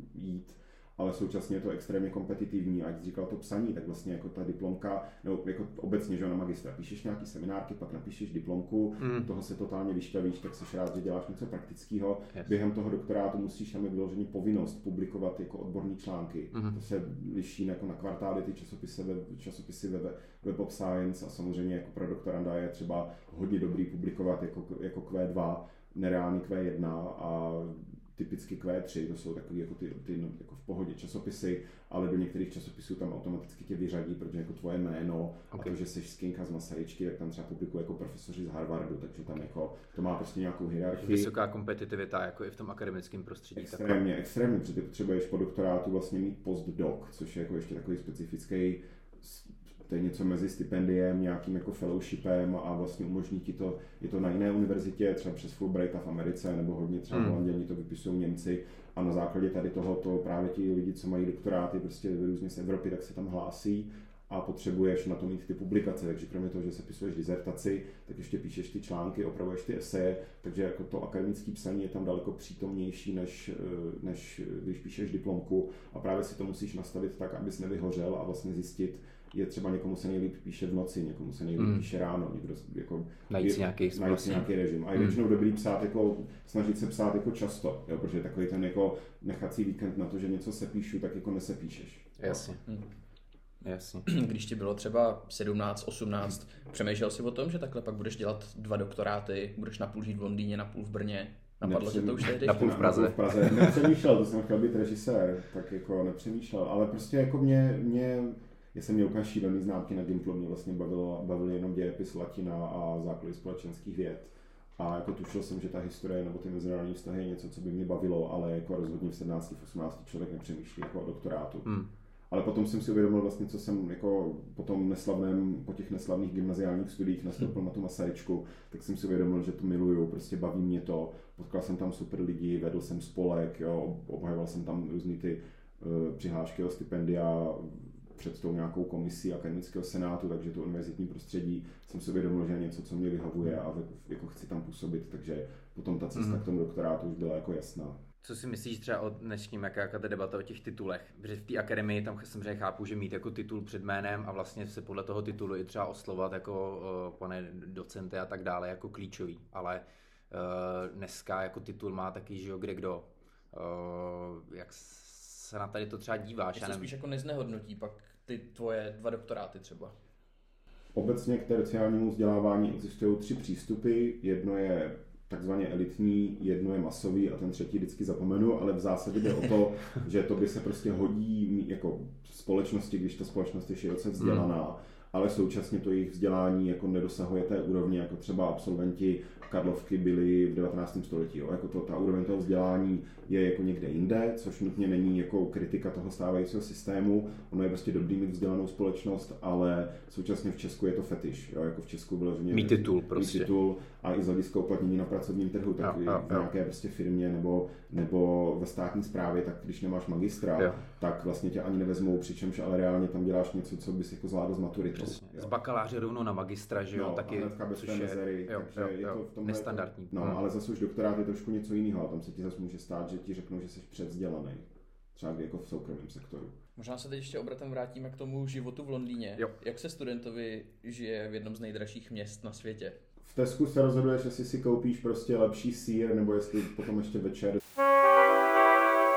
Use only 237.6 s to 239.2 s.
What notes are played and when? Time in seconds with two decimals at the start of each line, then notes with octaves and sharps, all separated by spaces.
237.77 C#4 C#5
238.03 G4
238.16 B4
238.28 E4
238.54 G4 C#5
238.65 B4
238.75 C#5
238.80 E4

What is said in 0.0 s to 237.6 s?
jít ale současně je to extrémně kompetitivní a jak jsi říkal to psaní, tak vlastně jako ta diplomka, nebo jako obecně, že na magistra, píšeš nějaký seminárky, pak napíšeš diplomku, mm. toho se totálně vyšťavíš, tak se rád, že děláš něco praktického. Yes. Během toho doktorátu musíš tam vyložení povinnost publikovat jako odborní články. Mm. To se liší jako na kvartály ty časopisy, web, časopisy web, web of Science a samozřejmě jako pro doktoranda je třeba hodně dobrý publikovat jako, jako Q2, nereálný Q1 a typicky Q3, to jsou takové jako ty, ty no, jako v pohodě časopisy, ale do některých časopisů tam automaticky tě vyřadí, protože jako tvoje jméno okay. a to, že jsi skinka z Masaryčky, tak tam třeba publikuje jako profesoři z Harvardu, takže tam jako to má prostě nějakou hierarchii. Vysoká kompetitivita jako i v tom akademickém prostředí. Extrémně, tak... extrémně, protože ty potřebuješ po doktorátu vlastně mít postdoc, což je jako ještě takový specifický to je něco mezi stipendiem, nějakým jako fellowshipem a vlastně umožní ti to, je to na jiné univerzitě, třeba přes Fulbrighta v Americe, nebo hodně třeba v hmm. to vypisují Němci a na základě tady toho to právě ti lidi, co mají doktoráty prostě různě z Evropy, tak se tam hlásí a potřebuješ na to mít ty publikace, takže kromě toho, že se pisuješ dizertaci, tak ještě píšeš ty články, opravuješ ty eseje, takže jako to akademické psaní je tam daleko přítomnější, než, než když píšeš diplomku a právě si to musíš nastavit tak, abys nevyhořel a vlastně zjistit, je třeba někomu se nejlíp píše v noci, někomu se nejlíp mm. píše ráno, někdo jako najít si nějaký, najít si nějaký režim. A je mm. většinou dobrý psát jako, snažit se psát jako často, jo, protože takový ten jako nechací víkend na to, že něco se píšu, tak jako nesepíšeš. Jasně. Mm. Jasně. Když ti bylo třeba 17, 18, přemýšlel jsi o tom, že takhle pak budeš dělat dva doktoráty, budeš na půl žít v Londýně, na půl v Brně? Napadlo se to už tehdy? Na půl v Praze. Na půl v Praze. Nepřemýšlel, to jsem chtěl být režisér, tak jako nepřemýšlel, ale prostě jako mě, mě já jsem měl úplně šílený známky na Gimplu, mě vlastně bavilo, bavil jenom dějepis latina a základy společenských věd. A jako tušil jsem, že ta historie nebo ty mezinárodní vztahy je něco, co by mě bavilo, ale jako rozhodně v 17, v 18 člověk nepřemýšlí jako o doktorátu. Hmm. Ale potom jsem si uvědomil vlastně, co jsem jako po tom neslavném, po těch neslavných gymnaziálních studiích nastoupil hmm. na tu Masaryčku, tak jsem si uvědomil, že to miluju, prostě baví mě to. Potkal jsem tam super lidi, vedl jsem spolek, jo, obhajoval jsem tam různý ty uh, přihlášky o stipendia, před tou nějakou komisí akademického senátu, takže to univerzitní prostředí jsem si uvědomil, že je něco, co mě vyhavuje a jako chci tam působit, takže potom ta cesta mm. k tomu doktorátu už byla jako jasná. Co si myslíš třeba o dnešním, jaká ta debata o těch titulech? Protože v té akademii tam samozřejmě chápu, že mít jako titul před jménem a vlastně se podle toho titulu i třeba oslovat jako uh, pane docenty a tak dále jako klíčový, ale uh, dneska jako titul má taky, že jo, kde kdo. Uh, jak se na tady to třeba díváš? Jestli spíš jako neznehodnotí pak ty tvoje dva doktoráty třeba? Obecně k terciálnímu vzdělávání existují tři přístupy. Jedno je takzvaně elitní, jedno je masový a ten třetí vždycky zapomenu, ale v zásadě jde o to, že to by se prostě hodí jako společnosti, když ta společnost je široce vzdělaná ale současně to jejich vzdělání jako nedosahuje té úrovně, jako třeba absolventi Karlovky byli v 19. století. Jo? Jako to, ta úroveň toho vzdělání je jako někde jinde, což nutně není jako kritika toho stávajícího systému. Ono je prostě dobrý mít vzdělanou společnost, ale současně v Česku je to fetiš. Jo? Jako v Česku bylo mít titul prostě. Mít titul a i z hlediska uplatnění na pracovním trhu, tak jo, jo, v nějaké prostě firmě nebo, nebo ve státní správě, tak když nemáš magistra, jo. tak vlastně tě ani nevezmou, přičemž ale reálně tam děláš něco, co bys jako zvládl z maturitou. Z bakaláře rovnou na magistra, že jo, no, taky, bez což je, mezery, jo, takže jo, je to v tomhle, nestandardní. No, hmm. ale zase už doktorát je trošku něco jiného, tam se ti zase může stát, že ti řeknou, že jsi předzdělaný třeba jako v soukromém sektoru. Možná se teď ještě obratem vrátíme k tomu životu v Londýně. Jo. Jak se studentovi žije v jednom z nejdražších měst na světě? V Tesku se rozhoduješ, jestli si koupíš prostě lepší sír, nebo jestli potom ještě večer